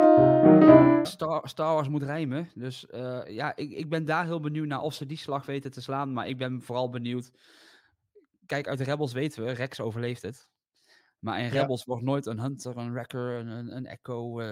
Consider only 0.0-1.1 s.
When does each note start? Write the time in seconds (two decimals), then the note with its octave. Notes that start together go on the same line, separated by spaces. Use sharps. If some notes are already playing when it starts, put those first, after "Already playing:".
Already playing: D#4 F4
0.17 C3
0.43 D#3 F#3
0.61 D#4
0.68 C3 D4 E4
0.82 D4